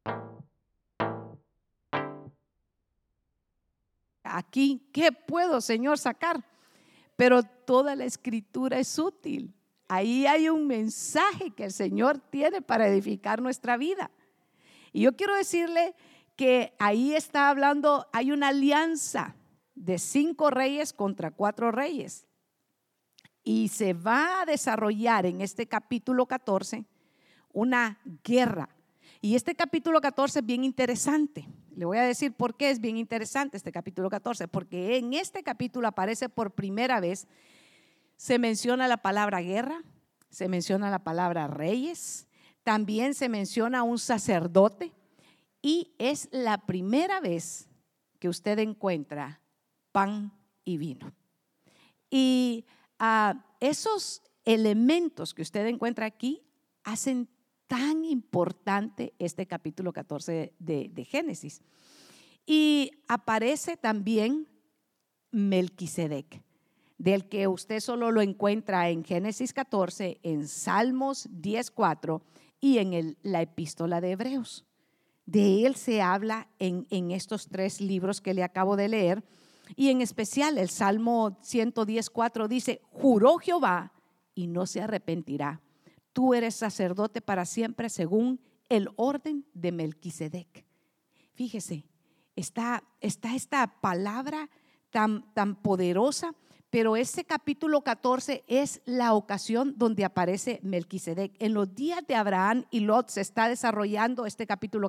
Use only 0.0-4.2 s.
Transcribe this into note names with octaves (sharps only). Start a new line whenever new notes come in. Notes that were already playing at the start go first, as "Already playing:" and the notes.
A2 E3 G3 A#3
A2 E3 G3 A#3
D3 G3 C4 E4 G4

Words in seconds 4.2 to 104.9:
aquí, ¿qué puedo, Señor, sacar? Pero toda la escritura es útil. Ahí hay un mensaje que el Señor tiene para edificar nuestra vida. Y yo quiero decirle que ahí está hablando, hay una alianza de cinco reyes contra cuatro reyes. Y se va a desarrollar en este capítulo 14 una guerra. Y este capítulo 14 es bien interesante. Le voy a decir por qué es bien interesante este capítulo 14. Porque en este capítulo aparece por primera vez, se menciona la palabra guerra, se menciona la palabra reyes, también se menciona un sacerdote y es la primera vez que usted encuentra pan y vino. Y ah, esos elementos que usted encuentra aquí hacen tan importante este capítulo 14 de, de Génesis. Y aparece también Melquisedec, del que usted solo lo encuentra en Génesis 14, en Salmos 10.4 y en la epístola de Hebreos. De él se habla en, en estos tres libros que le acabo de leer. Y en especial el Salmo 110.4 dice, juró Jehová y no se arrepentirá. Tú eres sacerdote para siempre según el orden de Melquisedec. Fíjese, está, está esta palabra tan, tan poderosa pero ese capítulo 14 es la ocasión donde aparece Melquisedec. En los días de Abraham y Lot se está desarrollando este capítulo